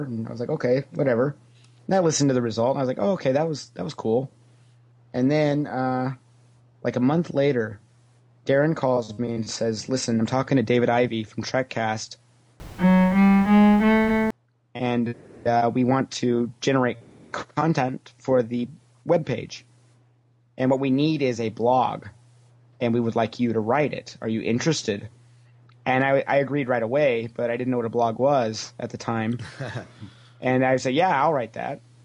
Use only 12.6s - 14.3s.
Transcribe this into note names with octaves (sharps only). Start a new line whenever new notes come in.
F#3
G3
G#3
A3